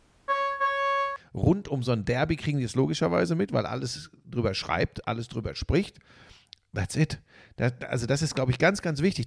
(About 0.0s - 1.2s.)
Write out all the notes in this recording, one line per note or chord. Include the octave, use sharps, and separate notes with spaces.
C#5
C#5